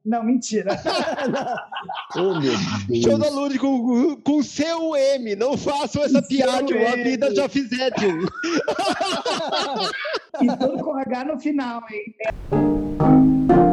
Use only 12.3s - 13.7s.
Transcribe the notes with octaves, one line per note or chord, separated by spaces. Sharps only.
D3 G3 A#3 G#4
D#3 G#3 C4
D3 F3 A#3 F4